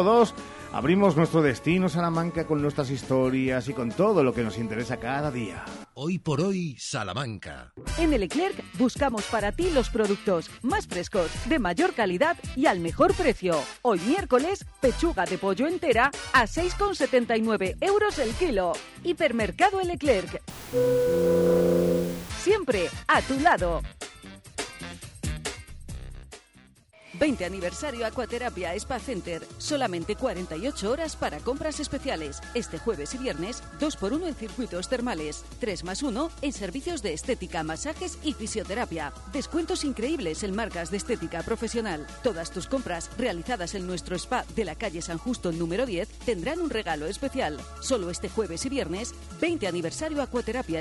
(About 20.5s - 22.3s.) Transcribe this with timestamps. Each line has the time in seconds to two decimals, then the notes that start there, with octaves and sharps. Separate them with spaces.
20.73 C3 B4
21.06 F2